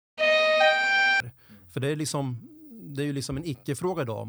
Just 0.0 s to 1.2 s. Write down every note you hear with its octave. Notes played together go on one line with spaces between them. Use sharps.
D#5
G5